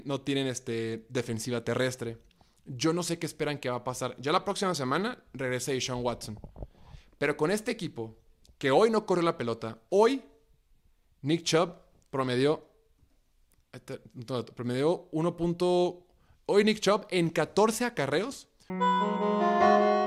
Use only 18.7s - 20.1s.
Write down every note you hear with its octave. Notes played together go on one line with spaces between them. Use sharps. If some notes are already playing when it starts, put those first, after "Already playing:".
Already playing: F#3
B4
G#3
G#3
F4
G#3 F#4
F#4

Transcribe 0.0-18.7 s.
no tienen este, defensiva terrestre. Yo no sé qué esperan que va a pasar. Ya la próxima semana regresa Sean Watson. Pero con este equipo, que hoy no corrió la pelota, hoy Nick Chubb promedió, este, promedió 1. Hoy Nick Chubb en 14 acarreos